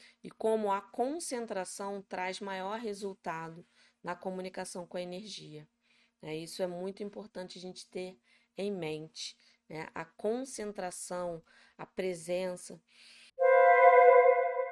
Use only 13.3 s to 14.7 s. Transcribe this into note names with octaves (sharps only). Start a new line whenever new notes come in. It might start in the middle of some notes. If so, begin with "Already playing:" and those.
B4 C5 F5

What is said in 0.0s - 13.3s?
e como a concentração traz maior resultado na comunicação com a energia. É, isso é muito importante a gente ter em mente. Né? A concentração, a presença,